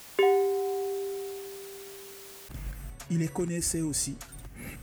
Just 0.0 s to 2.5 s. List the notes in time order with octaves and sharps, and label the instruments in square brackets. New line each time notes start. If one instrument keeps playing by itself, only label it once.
[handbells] G4 F#5